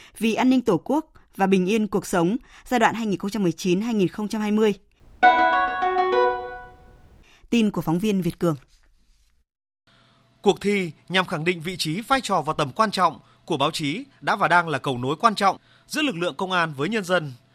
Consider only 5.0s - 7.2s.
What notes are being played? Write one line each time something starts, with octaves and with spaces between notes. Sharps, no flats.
E4 F#5
E4
C#5
C#5
F#4
F#4
B4